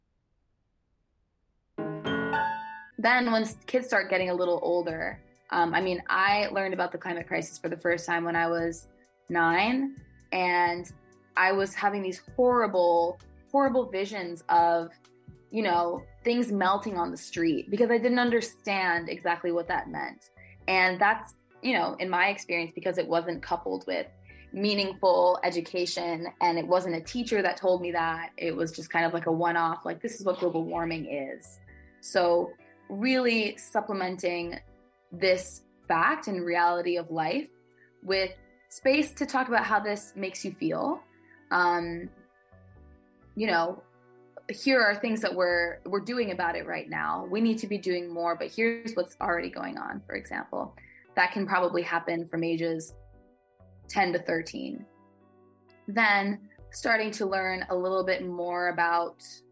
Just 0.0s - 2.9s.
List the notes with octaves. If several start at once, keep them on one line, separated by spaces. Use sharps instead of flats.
D#3 G#3
F1 C#3 A3 G7
A5 F#6 G#6